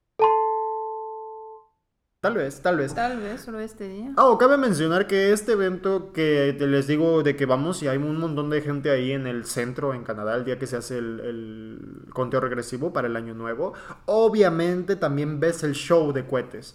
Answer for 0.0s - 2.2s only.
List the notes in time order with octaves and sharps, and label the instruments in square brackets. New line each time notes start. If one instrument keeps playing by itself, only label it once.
[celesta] A4 A5 C6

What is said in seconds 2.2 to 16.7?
Tal vez, tal vez. Tal vez solo este día. Ah, oh, cabe mencionar que este evento que te les digo de que vamos y hay un montón de gente ahí en el centro, en Canadá, el día que se hace el, el conteo regresivo para el año nuevo, obviamente también ves el show de cohetes.